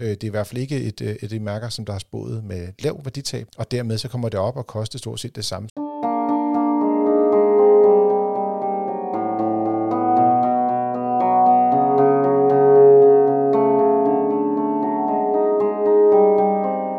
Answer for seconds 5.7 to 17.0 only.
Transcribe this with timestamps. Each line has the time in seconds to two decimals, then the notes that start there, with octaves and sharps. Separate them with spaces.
5.77 D4
6.03 A#3
6.29 D4
6.54 A#3
6.81 G#3
7.06 D#4
7.32 G#3
7.58 C4
7.83 G3
8.10 G3
8.35 G3
8.61 G3
8.88 F#3
9.13 A2
9.39 A2
9.65 A2
9.91 B3
10.17 B2
10.43 B2
10.69 B2
10.94 B3
11.20 F#3
11.46 B3
11.72 C#3
11.98 C#3
12.24 F#3
12.50 C#3
12.75 C#3
13.02 C#3
13.27 C#3
13.53 A3
13.79 C#3
14.05 D3
14.30 A3
14.57 A3
14.83 F#3
15.08 G#3
15.34 D#4
15.60 G#3
15.86 D#4
16.12 G3
16.38 G3
16.64 C4